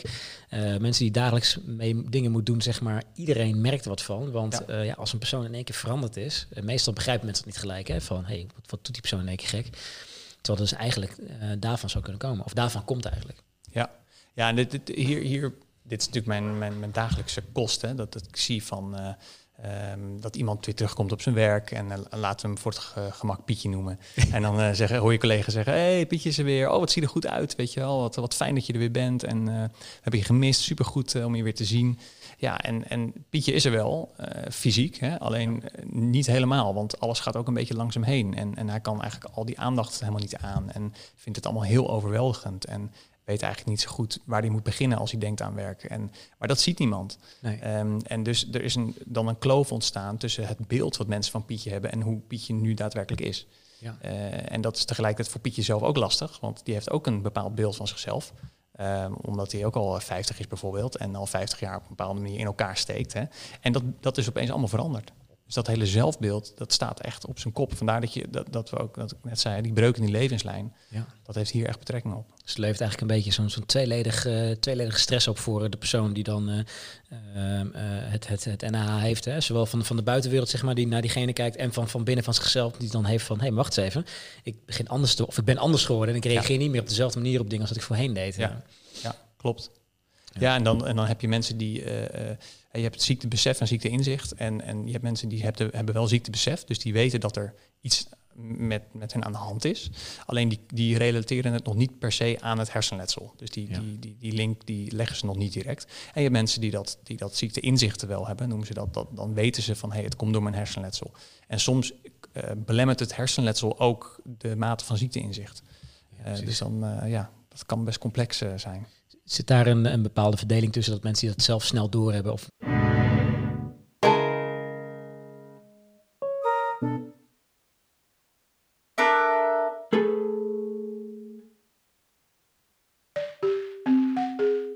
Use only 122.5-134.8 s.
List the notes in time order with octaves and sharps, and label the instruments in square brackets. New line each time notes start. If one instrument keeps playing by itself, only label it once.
[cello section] D2 G#2 B2 D3 B3
[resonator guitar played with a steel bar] C#3 A#4 [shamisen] E3 B4 A5 [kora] G#3
[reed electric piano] C#5
[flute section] A#4 D#6
[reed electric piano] B2 B3 D4 [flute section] A4
[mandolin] D4 A4 A#4 E5
[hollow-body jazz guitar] A3 G#4 A4 B4
[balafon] D5
G4
C4
F#5
G#4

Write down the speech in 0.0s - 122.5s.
Uh, mensen die dagelijks mee dingen moeten doen, zeg maar. Iedereen merkt er wat van. Want ja. Uh, ja als een persoon in één keer veranderd is, meestal begrijpen mensen het niet gelijk. Hè, van, hey, wat, wat, doet die persoon in één keer gek? Terwijl dus eigenlijk daarvan zou kunnen komen. Of daarvan komt eigenlijk. Ja, ja en dit, dit, hier, hier, dit is natuurlijk mijn, mijn, mijn dagelijkse kosten. Dat, dat ik zie van Um, dat iemand weer terugkomt op zijn werk en laten we hem voor het gemak Pietje noemen. en dan uh, zeggen, hoor je collega's zeggen, hey, Pietje is er weer. Oh, wat zie je er goed uit, weet je wel. Wat, wat fijn dat je er weer bent. En uh, heb je gemist, supergoed om je weer te zien. Ja, en, en Pietje is er wel, fysiek, hè? alleen niet helemaal. Want alles gaat ook een beetje langzaam heen. En, en hij kan eigenlijk al die aandacht helemaal niet aan. En vindt het allemaal heel overweldigend. En weet eigenlijk niet zo goed waar hij moet beginnen als hij denkt aan werken. En, maar dat ziet niemand. Nee. Um, en dus er is een, dan een kloof ontstaan tussen het beeld wat mensen van Pietje hebben en hoe Pietje nu daadwerkelijk is. Ja. Uh, en dat is tegelijkertijd voor Pietje zelf ook lastig, want die heeft ook een bepaald beeld van zichzelf. Um, omdat hij ook al 50 is bijvoorbeeld en al 50 jaar op een bepaalde manier in elkaar steekt. Hè. En dat, dat is opeens allemaal veranderd. Dus dat hele zelfbeeld, dat staat echt op zijn kop. Vandaar dat, je, dat, dat we ook, dat ik net zei, die breuk in die levenslijn, ja. dat heeft hier echt betrekking op. Dus het levert eigenlijk een beetje zo'n zo'n tweeledig, uh, tweeledige stress op voor de persoon die dan uh, uh, het, het, het NAH heeft. Hè? Zowel van, van de buitenwereld, zeg maar, die naar diegene kijkt, en van, van binnen van zichzelf, die dan heeft van, hé, hey, wacht eens even, ik begin anders te, of ik ben anders geworden en ik reageer ja. niet meer op dezelfde manier op dingen als dat ik voorheen deed. Ja, ja klopt. Ja, en, dan, en dan heb je mensen die je hebt ziektebesef en ziekteinzicht. En, en je hebt mensen die hebben, hebben wel ziektebesef. Dus die weten dat er iets met, met hen aan de hand is. Alleen die, die relateren het nog niet per se aan het hersenletsel. Dus die, die, die, die link die leggen ze nog niet direct. En je hebt mensen die dat, die dat ziekteinzichten wel hebben, noemen ze dat, dat. Dan weten ze van hé, hey, het komt door mijn hersenletsel. En soms uh, belemmert het hersenletsel ook de mate van ziekteinzicht. Uh, dus dan uh, ja, dat kan best complex zijn. Zit daar een, een, bepaalde verdeling tussen dat mensen die dat zelf snel doorhebben of,